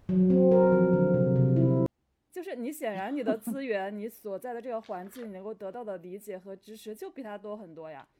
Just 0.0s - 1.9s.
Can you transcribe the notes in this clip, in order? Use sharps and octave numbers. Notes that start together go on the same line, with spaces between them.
F#3
C4
A#4
F3
D3
C3
C3
E4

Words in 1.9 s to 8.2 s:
就是你显然你的资源，你所在的这个环境，你能够得到的理解和支持就比他多很多呀。